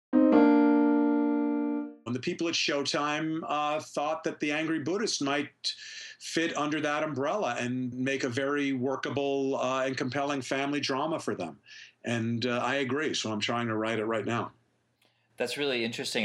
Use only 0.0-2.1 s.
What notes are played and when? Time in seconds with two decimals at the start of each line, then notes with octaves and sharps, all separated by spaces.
0.13 C4 D#4
0.32 A#3 D4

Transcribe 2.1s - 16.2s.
And the people at Showtime uh, thought that The Angry Buddhist might fit under that umbrella and make a very workable uh, and compelling family drama for them. And uh, I agree. So I'm trying to write it right now. That's really interesting.